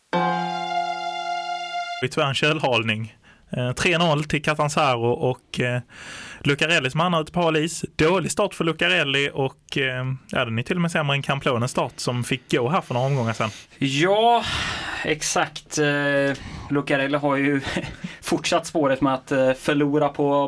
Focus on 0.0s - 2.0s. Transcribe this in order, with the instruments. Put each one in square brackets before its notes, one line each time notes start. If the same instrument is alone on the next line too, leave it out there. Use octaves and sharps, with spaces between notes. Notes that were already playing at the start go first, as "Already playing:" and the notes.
[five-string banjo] F3 [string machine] F5 [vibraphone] F#5 G#5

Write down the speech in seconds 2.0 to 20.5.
ju tyvärr en kölhalning. Eh, 3-0 till Catanzaro och eh, Lucarelli som hamnar ute på hal is. Dålig start för Lucarelli och eh, ja, den är till och med sämre än Camplones start som fick gå här för några omgångar sedan. Ja, exakt. Lucarelli har ju fortsatt spåret med att förlora på,